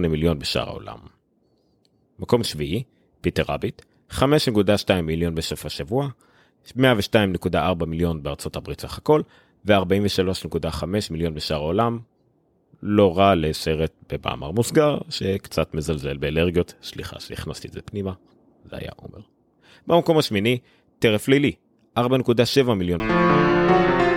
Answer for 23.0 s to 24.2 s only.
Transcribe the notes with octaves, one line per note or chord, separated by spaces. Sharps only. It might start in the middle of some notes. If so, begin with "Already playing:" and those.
Already playing: A2
F3
D3
F3
F#3 F#4
C3
F4